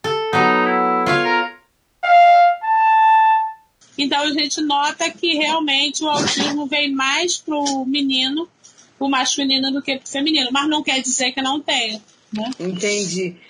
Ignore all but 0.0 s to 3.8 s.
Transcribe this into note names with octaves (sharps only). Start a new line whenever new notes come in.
A4
F#3 B3 D#4
E4
F4 C#5 F5
A#4
F5
A5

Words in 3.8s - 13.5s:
Então a gente nota que realmente o autismo vem mais pro menino, pro masculino do que pro feminino. Mas não quer dizer que não tenha. Né? Entendi.